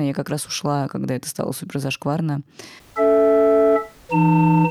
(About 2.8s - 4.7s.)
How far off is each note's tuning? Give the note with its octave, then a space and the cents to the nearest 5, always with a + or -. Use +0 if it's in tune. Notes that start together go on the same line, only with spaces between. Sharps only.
C#4 +40 A4 +0 E5 +0
E3 +0 D#4 -20 A5 +30